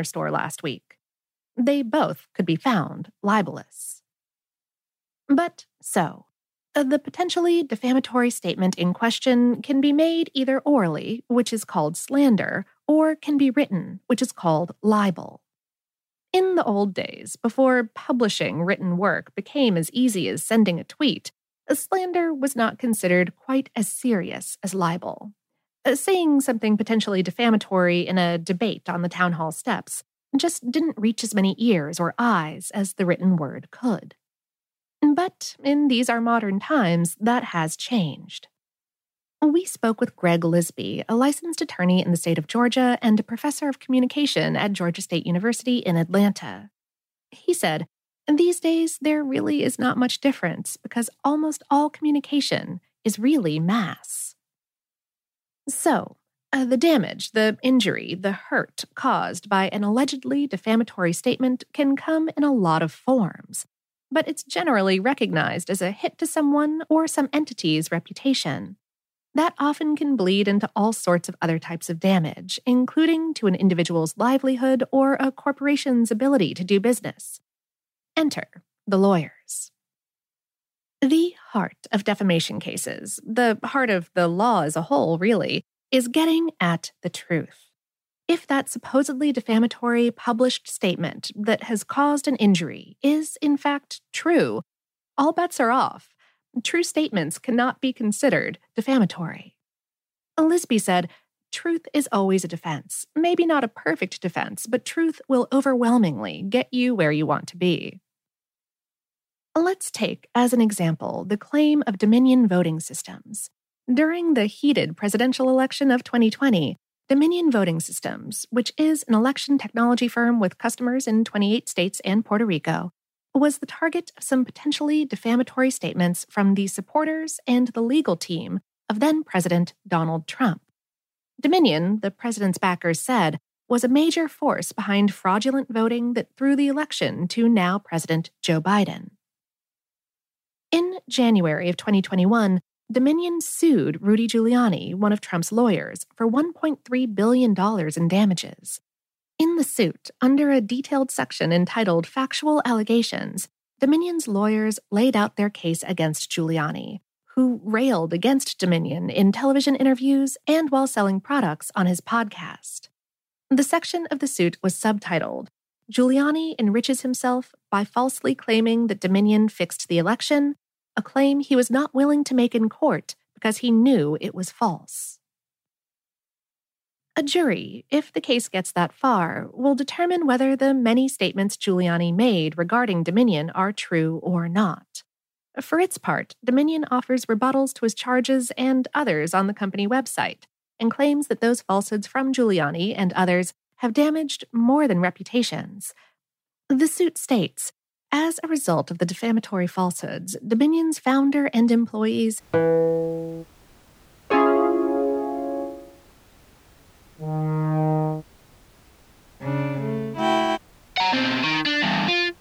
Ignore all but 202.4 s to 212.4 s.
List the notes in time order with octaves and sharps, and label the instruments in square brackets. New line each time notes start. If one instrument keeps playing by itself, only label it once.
[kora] E3
[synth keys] C#4 E4 F4 G#4 C#5
[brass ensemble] D#3
[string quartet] C#3 D4
A3
A3 E4 F#4 G5
[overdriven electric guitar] F#5 A#5
B2 C4
D#3
D4
E2 G2
F4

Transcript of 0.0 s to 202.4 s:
store last week. They both could be found libelous. But so, uh, the potentially defamatory statement in question can be made either orally, which is called slander, or can be written, which is called libel. In the old days, before publishing written work became as easy as sending a tweet, slander was not considered quite as serious as libel. Uh, saying something potentially defamatory in a debate on the town hall steps just didn't reach as many ears or eyes as the written word could. But in these our modern times, that has changed. We spoke with Greg Lisby, a licensed attorney in the state of Georgia and a professor of communication at Georgia State University in Atlanta. He said, These days, there really is not much difference because almost all communication is really mass. So, uh, the damage, the injury, the hurt caused by an allegedly defamatory statement can come in a lot of forms, but it's generally recognized as a hit to someone or some entity's reputation that often can bleed into all sorts of other types of damage, including to an individual's livelihood or a corporation's ability to do business. Enter the lawyers. The heart of defamation cases, the heart of the law as a whole, really, is getting at the truth. If that supposedly defamatory published statement that has caused an injury is in fact true, all bets are off true statements cannot be considered defamatory. Lisby said, Truth is always a defense. Maybe not a perfect defense, but truth will overwhelmingly get you where you want to be. Let's take as an example the claim of Dominion voting systems. During the heated presidential election of 2020, Dominion Voting Systems, which is an election technology firm with customers in 28 states and Puerto Rico, was the target of some potentially defamatory statements from the supporters and the legal team of then President Donald Trump. Dominion, the president's backers said, was a major force behind fraudulent voting that threw the election to now President Joe Biden. In January of 2021, Dominion sued Rudy Giuliani, one of Trump's lawyers, for $1.3 billion in damages. In the suit, under a detailed section entitled Factual Allegations, Dominion's lawyers laid out their case against Giuliani, who railed against Dominion in television interviews and while selling products on his podcast. The section of the suit was subtitled Giuliani enriches himself by falsely claiming that Dominion fixed the election, a claim he was not willing to make in court because he knew it was false. A jury, if the case gets that far, will determine whether the many statements Giuliani made regarding Dominion are true or not. For its part, Dominion offers rebuttals to his charges and others on the company website, and claims that those falsehoods from Giuliani and others have damaged more than reputations. The suit states As a result of the defamatory falsehoods, Dominion's founder and employees